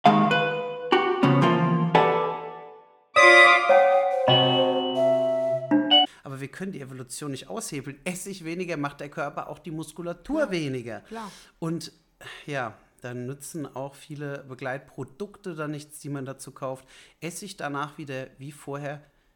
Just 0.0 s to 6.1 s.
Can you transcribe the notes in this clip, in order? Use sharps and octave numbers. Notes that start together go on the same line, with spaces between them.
D#2 D#3 G#3 F5
B4
F#4 G4
C#3 F3 B3 C#4
E3 F3 A#3 F4
G4 A4 B4 D5 F#5 G#5
F4 C#5 D5 D6 D#6 B6
C#5 F#5 G5
C5
C3 F#4 D#5 G5 B5
E5
D4
D5 F#5